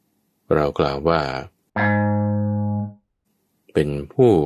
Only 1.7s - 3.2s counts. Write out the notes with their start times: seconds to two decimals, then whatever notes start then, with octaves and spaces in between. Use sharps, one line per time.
1.76 G#2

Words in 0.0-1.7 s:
เรากล่าวว่า